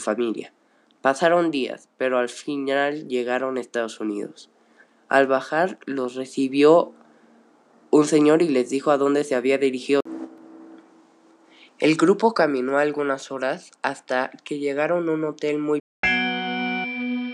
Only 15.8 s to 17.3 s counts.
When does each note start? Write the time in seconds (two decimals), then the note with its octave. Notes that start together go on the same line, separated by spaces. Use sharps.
16.03 F#3 B3 F#5 G#6 C7 D7 E7 G7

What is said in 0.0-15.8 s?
familia. Pasaron días, pero al final llegaron a Estados Unidos. Al bajar los recibió un señor y les dijo a dónde se había dirigido. El grupo caminó algunas horas hasta que llegaron a un hotel muy